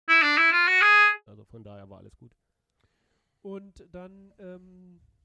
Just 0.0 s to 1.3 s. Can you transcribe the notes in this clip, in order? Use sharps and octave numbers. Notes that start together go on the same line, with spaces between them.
E4
D4
E4
F4
F#4
G#4